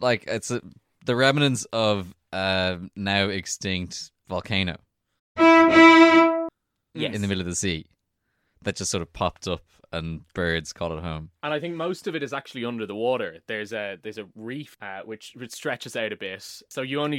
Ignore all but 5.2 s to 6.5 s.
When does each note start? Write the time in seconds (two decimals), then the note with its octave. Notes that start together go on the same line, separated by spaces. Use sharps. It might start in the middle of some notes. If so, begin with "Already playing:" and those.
5.38 E4
5.70 E4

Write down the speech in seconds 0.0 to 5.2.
a like it's a the remnants of a now extinct volcano